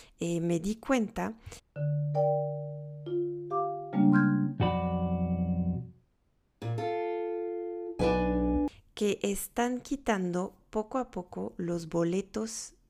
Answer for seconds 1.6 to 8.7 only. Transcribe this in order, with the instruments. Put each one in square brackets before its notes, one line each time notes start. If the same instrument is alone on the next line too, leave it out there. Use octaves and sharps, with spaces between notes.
[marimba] D3
A#4 D5 G5
F4
G4 F5 D6
C#3 G3 G#3 A#3 C#4 D4
C6 F6 G6 G#6
[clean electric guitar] B1 F2 F#4 D5 B5
[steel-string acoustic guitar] A#2
F4 A4
[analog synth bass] B1 [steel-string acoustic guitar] D4 B4 G#5